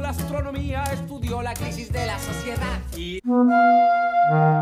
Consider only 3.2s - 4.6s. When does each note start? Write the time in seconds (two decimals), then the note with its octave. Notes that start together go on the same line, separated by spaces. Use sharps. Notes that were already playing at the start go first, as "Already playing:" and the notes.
3.25 B3
3.48 F5
4.26 D#3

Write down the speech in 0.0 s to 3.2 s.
la astronomía, estudió la crisis de la sociedad. Y